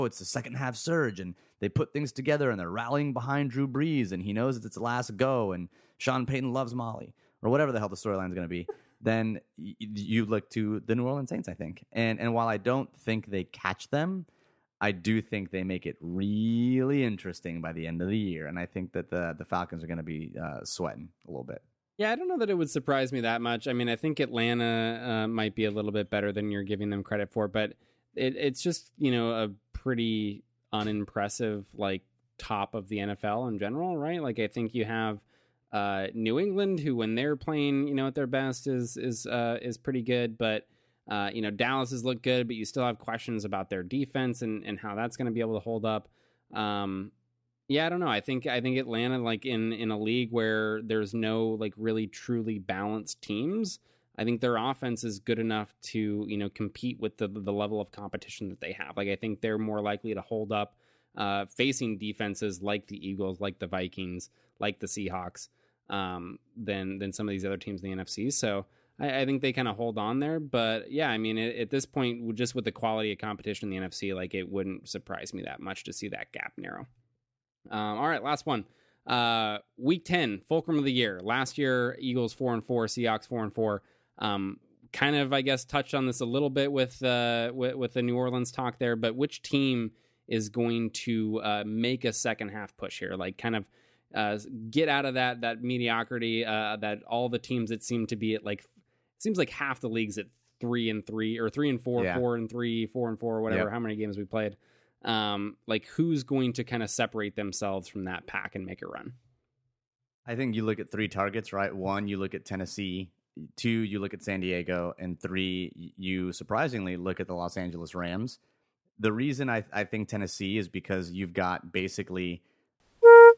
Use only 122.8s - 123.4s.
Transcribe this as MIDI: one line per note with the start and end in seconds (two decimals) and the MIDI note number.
123.03 123.28 70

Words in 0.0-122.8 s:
it's the second half surge, and they put things together, and they're rallying behind Drew Brees, and he knows it's its last go, and Sean Payton loves Molly, or whatever the hell the storyline is going to be. then you look to the New Orleans Saints, I think. And and while I don't think they catch them, I do think they make it really interesting by the end of the year, and I think that the the Falcons are going to be uh, sweating a little bit. Yeah, I don't know that it would surprise me that much. I mean, I think Atlanta uh, might be a little bit better than you're giving them credit for, but it, it's just you know a pretty unimpressive like top of the NFL in general, right? Like I think you have uh, New England, who when they're playing, you know, at their best, is is uh, is pretty good. But uh, you know, Dallas has looked good, but you still have questions about their defense and and how that's going to be able to hold up. Um, yeah, I don't know. I think I think Atlanta, like in in a league where there's no like really truly balanced teams. I think their offense is good enough to you know compete with the the level of competition that they have. Like I think they're more likely to hold up uh, facing defenses like the Eagles, like the Vikings, like the Seahawks um, than than some of these other teams in the NFC. So I, I think they kind of hold on there. But yeah, I mean, at, at, this point, just with the quality of competition in the NFC, like it wouldn't surprise me that much to see that gap narrow. Um, all right, last one. Uh, week ten, fulcrum of the year. Last year, Eagles four and four, Seahawks four and four. Um, kind of, I guess, touched on this a little bit with uh, with, with the New Orleans talk there. But which team is going to uh, make a second half push here? Like, kind of uh, get out of that that mediocrity uh, that all the teams that seem to be at like seems like half the leagues at three and three or three and four, yeah. four and three, four and four, whatever. Yep. How many games we played? Um, like who's going to kind of separate themselves from that pack and make a run? I think you look at three targets, right? One, you look at Tennessee. Two, you look at San Diego, and three, you surprisingly look at the Los Angeles Rams. The reason I, I think Tennessee is because you've got basically